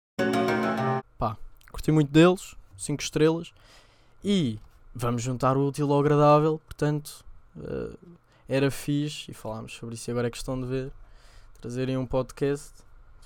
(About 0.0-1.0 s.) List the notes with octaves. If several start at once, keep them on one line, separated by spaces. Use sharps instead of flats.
F#3 A3 C#4 F#4
F3
D#3
E3
C3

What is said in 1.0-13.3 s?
pá, curti muito deles, 5 estrelas, e vamos juntar o útil ao agradável, portanto, uh, era fixe, e falámos sobre isso agora é questão de ver trazerem um podcast,